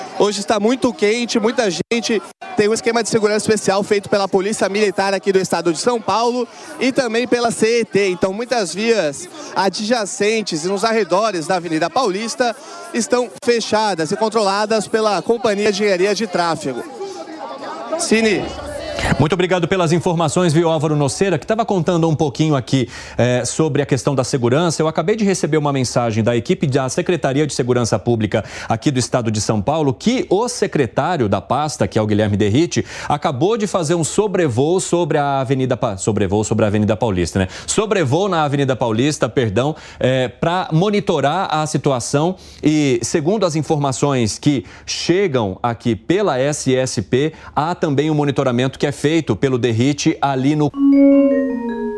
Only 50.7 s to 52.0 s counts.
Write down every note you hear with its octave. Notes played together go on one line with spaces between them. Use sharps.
C#4
C#5
C4
A#4
A#3
G#4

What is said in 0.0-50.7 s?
Hoje está muito quente, muita gente. Tem um esquema de segurança especial feito pela Polícia Militar aqui do estado de São Paulo e também pela CET. Então, muitas vias adjacentes e nos arredores da Avenida Paulista estão fechadas e controladas pela Companhia de Engenharia de Tráfego. Cine. Muito obrigado pelas informações, viu, Álvaro Noceira, que estava contando um pouquinho aqui é, sobre a questão da segurança. Eu acabei de receber uma mensagem da equipe da Secretaria de Segurança Pública aqui do estado de São Paulo que o secretário da pasta, que é o Guilherme Derrite, acabou de fazer um sobrevoo sobre a Avenida pa... sobrevoo sobre a Avenida Paulista, né? Sobrevoo na Avenida Paulista, perdão, é, para monitorar a situação e, segundo as informações que chegam aqui pela SSP, há também um monitoramento que é feito pelo DERIT ali no